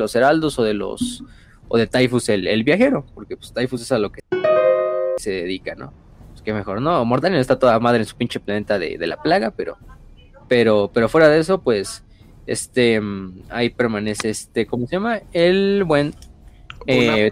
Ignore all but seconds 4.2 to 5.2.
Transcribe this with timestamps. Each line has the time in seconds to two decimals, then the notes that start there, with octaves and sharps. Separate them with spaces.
4.32 F#4
4.44 D#5
4.56 C5